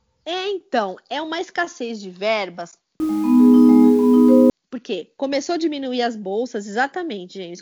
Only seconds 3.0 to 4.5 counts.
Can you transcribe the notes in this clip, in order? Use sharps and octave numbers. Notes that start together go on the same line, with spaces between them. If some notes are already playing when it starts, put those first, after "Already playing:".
Already playing: D#4
G#3
B3
G#4
D#4
G#3
G#4
B3
D#4
C5